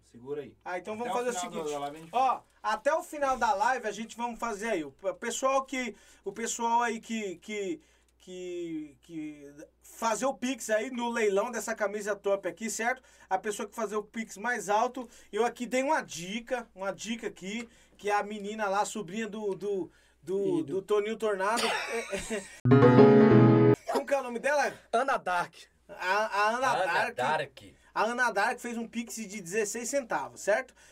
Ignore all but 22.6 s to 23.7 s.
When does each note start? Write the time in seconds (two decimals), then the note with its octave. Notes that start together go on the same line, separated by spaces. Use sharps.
22.65 B2
22.71 C#3
22.82 B2
22.97 C#3 A3 C#4 G#4
23.20 A3
23.30 B2 E3 G#3